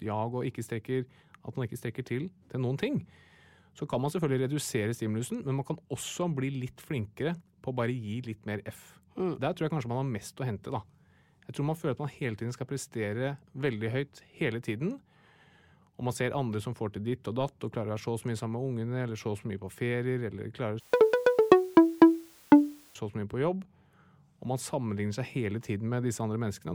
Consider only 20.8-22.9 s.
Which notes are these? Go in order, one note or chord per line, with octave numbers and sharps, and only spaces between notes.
B4
A4
B4
B4
A4
F#4
E4
E4
D4